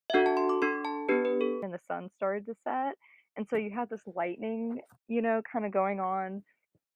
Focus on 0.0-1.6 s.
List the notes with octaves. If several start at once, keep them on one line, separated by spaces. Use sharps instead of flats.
E5
D4 F#4 A4 F#5
A5
C6
D6
D4 A4 C6
A5
B3 D4 G4 B4
B4
A4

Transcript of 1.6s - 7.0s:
and the sun started to set, and so you had this lightning, you know, kinda going on